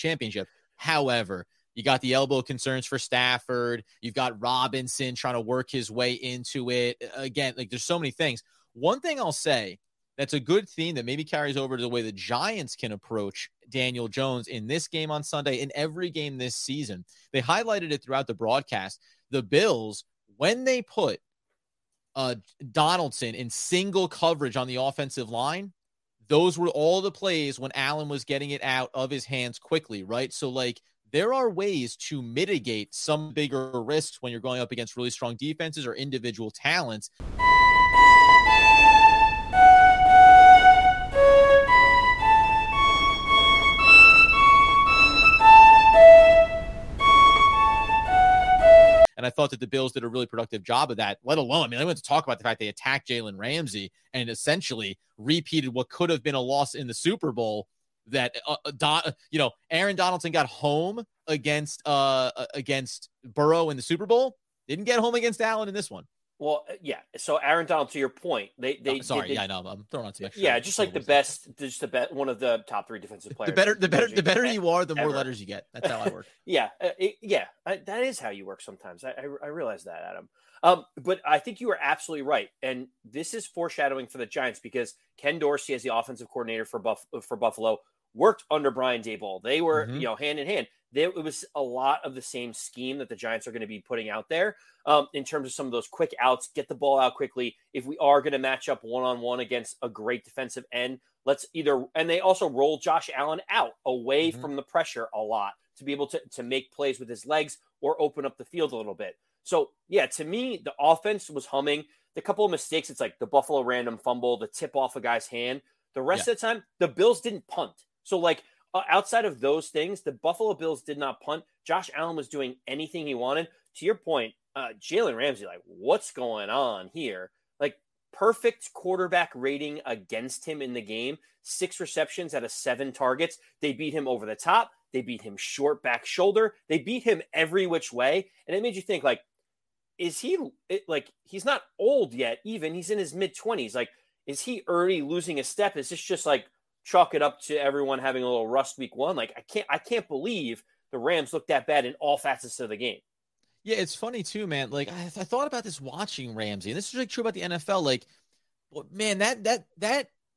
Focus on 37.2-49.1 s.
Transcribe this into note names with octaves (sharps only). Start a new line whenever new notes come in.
B5
B5
A5
F#5
F#5
C#5
B5
A5
C#6
C#6
E6
C#6
E6
A5
E5
C#6
A5
F#5
E5